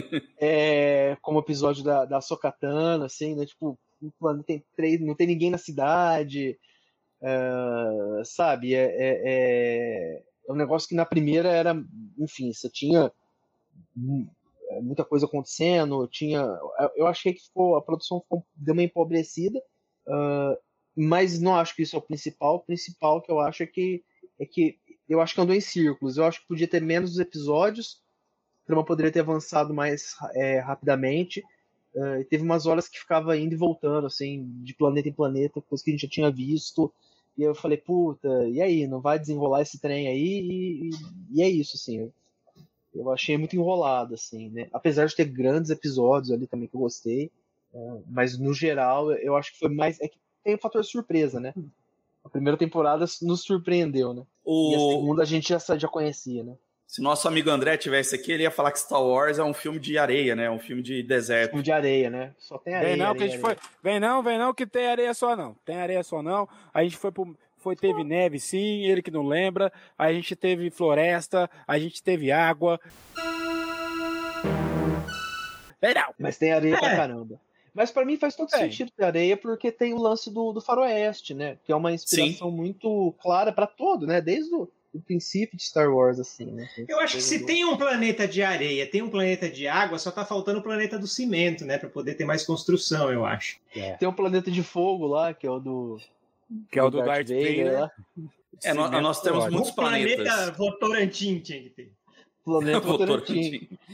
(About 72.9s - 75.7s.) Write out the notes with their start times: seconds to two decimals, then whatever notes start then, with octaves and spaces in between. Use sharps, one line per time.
73.15 E4 E6 F6
74.43 D#2 D#3 E3 G3
75.07 E6 F#6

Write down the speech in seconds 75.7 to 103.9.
Não! Mas tem areia pra É. caramba. Mas pra mim faz todo Tem. sentido ter areia, porque tem o lance do, do faroeste, né? Que é uma inspiração muito clara pra todo, né? Desde o do princípio de Star Wars, assim, né? Eu acho que se do- tem um planeta de areia, tem um planeta de água, só tá faltando o planeta do cimento, né? Pra poder ter mais construção, eu acho. Tem um planeta de fogo lá, que é o do. Que é o do Darth Vader. lá. É, nó- nós temos muitos o planeta planetas. Votorantim tinha que ter. Planeta Votorantim.